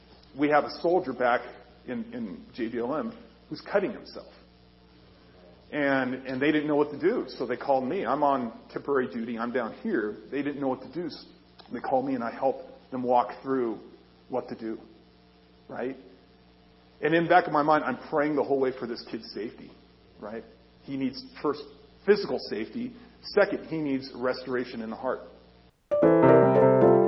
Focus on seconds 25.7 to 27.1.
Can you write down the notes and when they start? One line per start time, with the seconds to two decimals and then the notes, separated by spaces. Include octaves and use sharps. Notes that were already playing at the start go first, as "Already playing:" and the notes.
25.91 D5
26.02 E3 A4 C5
26.23 C3
26.28 A#4 D5
26.42 G3
26.55 A4 C5
26.62 C3
26.81 G3 F4 A4